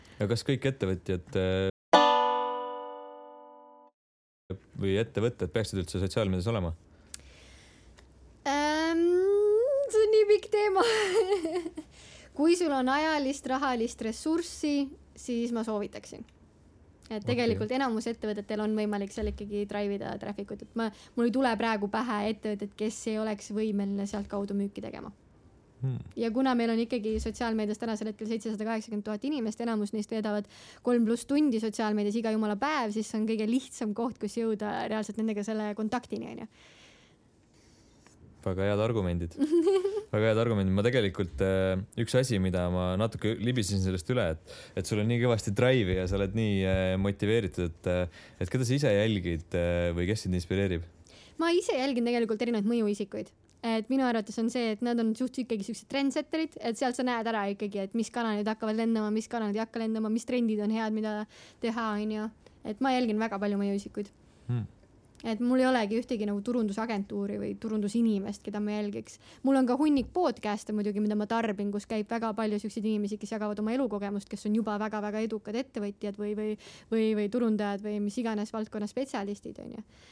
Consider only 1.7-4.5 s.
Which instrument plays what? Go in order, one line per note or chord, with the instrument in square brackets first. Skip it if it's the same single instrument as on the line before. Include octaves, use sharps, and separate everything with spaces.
[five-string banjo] B3 D4 A5